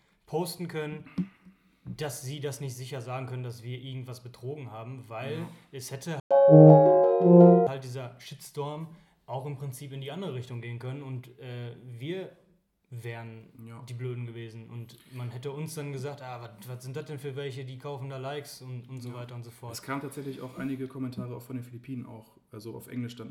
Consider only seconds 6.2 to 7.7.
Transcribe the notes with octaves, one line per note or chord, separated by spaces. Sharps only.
C#5 F5 G#5
D#3 G#4
C#5 F5 G#5
F#4
A#4 F5
F3 F#4
A#4 F5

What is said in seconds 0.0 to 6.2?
posten können, dass sie das nicht sicher sagen können, dass wir irgendwas betrogen haben, weil es hätte